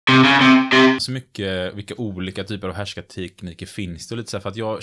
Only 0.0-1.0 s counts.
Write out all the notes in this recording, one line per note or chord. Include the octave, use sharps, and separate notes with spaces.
C3
C#3
C3
C3